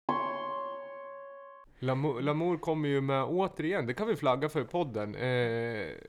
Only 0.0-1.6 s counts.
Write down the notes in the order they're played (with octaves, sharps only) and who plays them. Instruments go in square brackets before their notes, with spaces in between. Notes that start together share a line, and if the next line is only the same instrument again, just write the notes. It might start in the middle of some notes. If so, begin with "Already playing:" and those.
[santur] C#5 C6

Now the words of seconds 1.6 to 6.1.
Lamour, Lamour kommer ju med, återigen, det kan vi flagga för i podden. Eh,